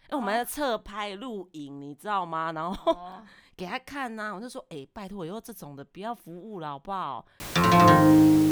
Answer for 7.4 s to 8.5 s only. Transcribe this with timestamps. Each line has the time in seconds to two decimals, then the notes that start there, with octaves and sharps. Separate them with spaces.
7.55 F2
7.64 A2
7.72 F3
7.80 G#2
7.88 D#3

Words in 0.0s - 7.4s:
我们在侧拍录影，你知道吗？然后给他看呐，我就说，哎，拜托，以后这种的不要服务了，好不好？